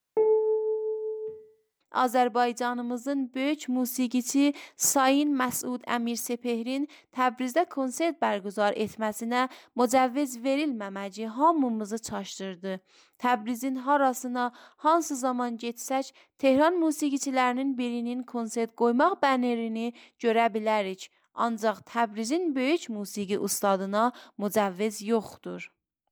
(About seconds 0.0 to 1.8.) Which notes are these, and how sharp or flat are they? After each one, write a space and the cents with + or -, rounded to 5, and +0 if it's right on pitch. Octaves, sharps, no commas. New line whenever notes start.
A4 -20